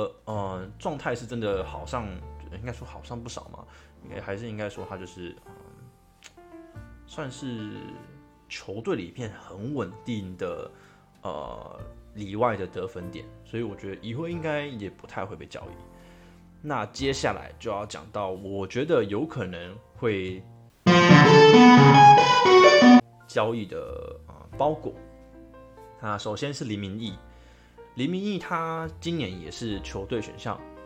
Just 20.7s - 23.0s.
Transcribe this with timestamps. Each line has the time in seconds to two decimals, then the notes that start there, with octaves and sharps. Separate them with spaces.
20.87 F3
21.10 D3
21.26 A4
21.53 B3
21.77 C#3
21.94 G#5
22.18 B4
22.46 F#4
22.64 D5
22.82 B3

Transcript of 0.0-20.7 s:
呃状态是真的好像，应该说好上不少嘛，应该还是应该说他就是嗯，算是球队里面很稳定的呃里外的得分点，所以我觉得余辉应该也不太会被交易。那接下来就要讲到，我觉得有可能会